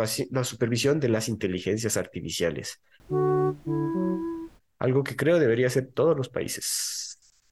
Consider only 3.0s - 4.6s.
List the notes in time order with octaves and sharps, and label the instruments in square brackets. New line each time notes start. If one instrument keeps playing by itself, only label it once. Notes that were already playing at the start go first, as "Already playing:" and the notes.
[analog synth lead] D3 [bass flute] F#4
[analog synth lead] D3 [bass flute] E4
[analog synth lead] F#3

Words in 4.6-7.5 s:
algo que creo debería hacer todos los países.